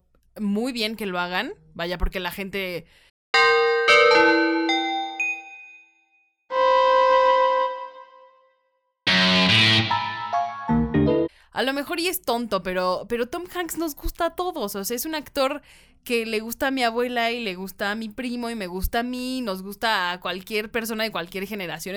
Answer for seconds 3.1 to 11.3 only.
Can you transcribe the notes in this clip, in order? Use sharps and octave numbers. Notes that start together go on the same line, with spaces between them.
A#4 G5 C6 G6 A#6
A#4 B4 D5
E4 A5
G5
D#7
C5 B5
F#2
A2
G#5 A#5 B5 E6 A6
F5 G#5 C#6 G#6
B1 D#3 A#3 A5
E2 D3 A3 D4 G4 A#6
E4 A4 B4 D#5